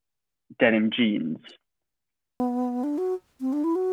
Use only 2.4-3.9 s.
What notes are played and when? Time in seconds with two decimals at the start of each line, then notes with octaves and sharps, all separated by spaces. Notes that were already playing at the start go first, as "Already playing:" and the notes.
Already playing: B3
2.83 D4
2.98 F#4
3.41 C4
3.53 D4
3.64 E4
3.75 F#4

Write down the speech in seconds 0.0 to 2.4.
denim jeans.